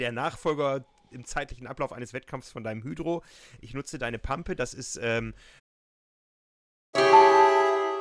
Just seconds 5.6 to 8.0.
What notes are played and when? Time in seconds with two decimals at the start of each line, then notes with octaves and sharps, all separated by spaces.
6.95 E4 G4 G#4 C#5 E5
7.13 A5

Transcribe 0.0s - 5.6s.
der Nachfolger im zeitlichen Ablauf eines Wettkampfs von deinem Hydro. Ich nutze deine Pampe. Das ist ähm,